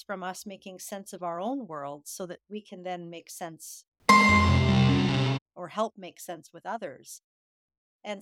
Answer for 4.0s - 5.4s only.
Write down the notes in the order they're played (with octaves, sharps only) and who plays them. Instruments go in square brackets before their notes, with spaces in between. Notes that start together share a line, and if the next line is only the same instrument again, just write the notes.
[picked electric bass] G#3 [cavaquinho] C6
[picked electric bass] F2
C3
G3
C#4
C3